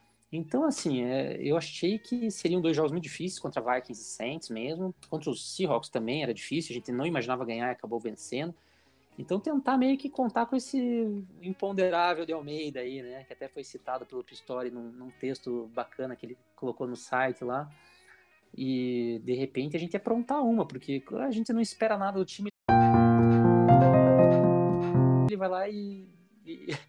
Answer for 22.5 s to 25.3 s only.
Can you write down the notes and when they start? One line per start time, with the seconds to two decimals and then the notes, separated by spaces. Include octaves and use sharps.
22.68 A#2 G5
22.94 A#2
23.19 A#2
23.44 F3
23.68 C3 F5
23.82 C5
23.93 C3 D#5
24.07 C5
24.18 F3 D#5
24.43 F3
24.69 F3
24.94 C3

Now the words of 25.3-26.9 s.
ele vai lá e, e,